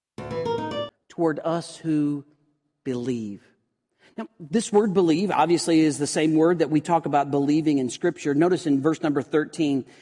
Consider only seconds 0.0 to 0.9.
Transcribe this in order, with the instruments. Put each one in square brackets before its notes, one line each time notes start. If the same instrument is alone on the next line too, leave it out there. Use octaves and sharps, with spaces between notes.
[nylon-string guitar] D2
E3
A#4
D#4
D5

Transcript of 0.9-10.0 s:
toward us who believe. Now, this word believe obviously is the same word that we talk about believing in scripture. Notice in verse number 13,